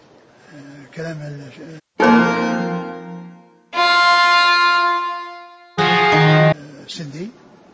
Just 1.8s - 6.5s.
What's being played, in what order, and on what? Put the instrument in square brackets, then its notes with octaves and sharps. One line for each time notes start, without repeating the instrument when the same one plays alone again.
[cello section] F3 [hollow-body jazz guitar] A#3 A4 [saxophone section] C4 F4 A#4 [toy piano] D#4 C5
[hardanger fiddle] F4
[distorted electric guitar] F3 F4 [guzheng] F#4 [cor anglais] G#4
[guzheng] D#3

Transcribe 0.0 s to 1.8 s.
آه، كلام